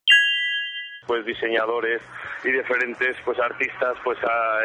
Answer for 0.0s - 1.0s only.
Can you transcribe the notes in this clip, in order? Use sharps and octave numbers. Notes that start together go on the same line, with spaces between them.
G#6 B6 F7 G7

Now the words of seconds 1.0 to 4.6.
pues diseñadores y diferentes, pues artistas, pues ah,